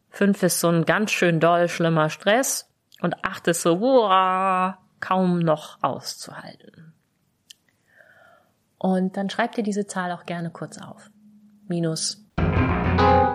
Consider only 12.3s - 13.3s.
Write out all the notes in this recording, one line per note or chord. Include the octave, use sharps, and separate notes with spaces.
G#1 F2
E2 B2 C4
A#1 G#2
F2 B2 F#3
C4 G#4 B4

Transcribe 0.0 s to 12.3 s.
fünf ist so ein ganz schön doll schlimmer Stress und acht ist so, boah, kaum noch auszuhalten. Und dann schreib dir diese Zahl auch gerne kurz auf. Minus